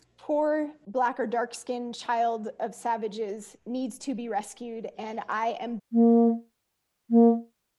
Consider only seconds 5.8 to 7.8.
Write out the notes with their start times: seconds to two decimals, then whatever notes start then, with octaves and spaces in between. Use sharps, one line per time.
5.92 A#3
7.10 A#3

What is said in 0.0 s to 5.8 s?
poor black or dark skinned child of savages needs to be rescued and i am